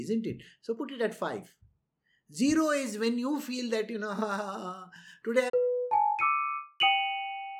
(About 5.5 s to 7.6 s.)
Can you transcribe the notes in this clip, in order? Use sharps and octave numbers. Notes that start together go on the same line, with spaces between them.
B4
G#5 A5
D6 E6 C#7 D#7
G5 D#6 C#7 D#7 F7 F#7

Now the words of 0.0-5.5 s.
isn't it? So put it at 5 Zero is when you feel that, you know, today